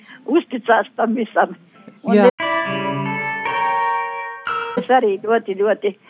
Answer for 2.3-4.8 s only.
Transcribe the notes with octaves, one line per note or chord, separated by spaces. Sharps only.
E4 D5
C#3 G3
A4
A#4 C#5 G5
A#4 E6 F6